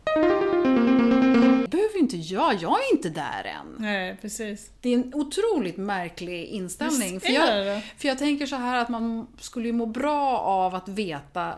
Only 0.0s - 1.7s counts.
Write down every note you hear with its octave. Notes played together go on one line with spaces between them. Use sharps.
D#5
D#4
F4
G4
G4
F4
C4
A#3
C4
A#3
C4
C4
A#3
C4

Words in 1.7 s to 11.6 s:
behöver inte jag. Jag är inte där än. Nej, precis. Det är en otroligt märklig inställning. För jag, för jag tänker så här att man skulle ju må bra av att veta